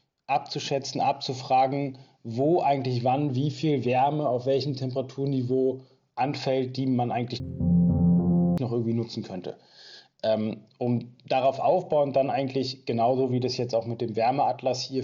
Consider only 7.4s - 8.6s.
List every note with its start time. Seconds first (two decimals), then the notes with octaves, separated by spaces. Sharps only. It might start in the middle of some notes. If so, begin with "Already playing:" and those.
Already playing: F2 C3 F3
7.60 F2
7.89 F2
8.19 F3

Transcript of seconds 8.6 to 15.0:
noch irgendwie nutzen könnte. Ähm, um darauf aufbauend dann eigentlich genauso wie das jetzt auch mit dem Wärmeatlas hier